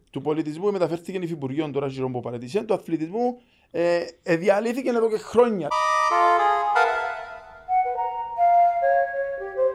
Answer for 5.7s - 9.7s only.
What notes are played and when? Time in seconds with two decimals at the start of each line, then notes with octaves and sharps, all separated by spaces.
5.71 D#5 A#5 B5 D6
6.11 F4 A4
6.38 G#4
6.75 A#4 B4 F5 F#5 A5 B5
6.87 E5
7.68 F#5
7.84 B4
7.96 A#5
8.37 F5
8.81 C#5
9.12 C#5
9.38 G4
9.56 C5